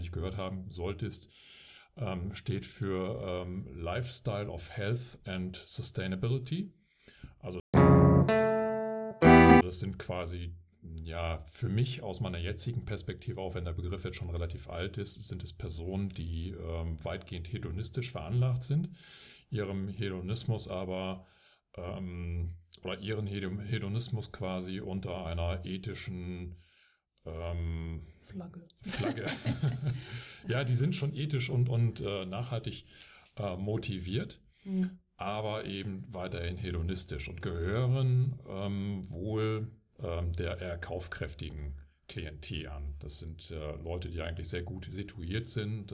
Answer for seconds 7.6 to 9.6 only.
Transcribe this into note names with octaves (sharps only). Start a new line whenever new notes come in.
C2 F2 C#3
A3
E2 E3 B3 G4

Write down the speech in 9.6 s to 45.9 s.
das sind quasi ja, für mich aus meiner jetzigen Perspektive, auch wenn der Begriff jetzt schon relativ alt ist, sind es Personen, die ähm, weitgehend hedonistisch veranlagt sind, ihrem Hedonismus aber ähm, oder ihren Hedonismus quasi unter einer ethischen ähm, Flagge. Flagge. ja, die sind schon ethisch und, und äh, nachhaltig äh, motiviert, mhm. aber eben weiterhin hedonistisch und gehören ähm, wohl ähm, der eher kaufkräftigen Klientel an. Das sind äh, Leute, die eigentlich sehr gut situiert sind,